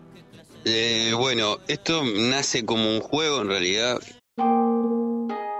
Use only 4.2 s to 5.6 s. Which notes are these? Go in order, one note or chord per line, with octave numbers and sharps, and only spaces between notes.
A#3 G#4 C5 G5 D6
A#3
G#4 D#5 A#5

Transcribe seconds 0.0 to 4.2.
Eh, bueno, esto nace como un juego en realidad.